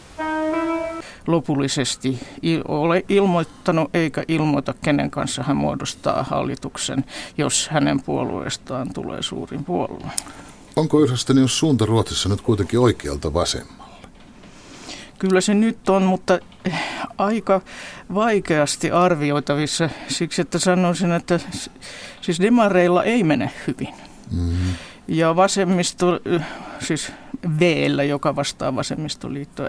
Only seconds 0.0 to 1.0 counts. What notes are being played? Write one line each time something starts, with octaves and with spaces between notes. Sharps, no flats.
D#4
E4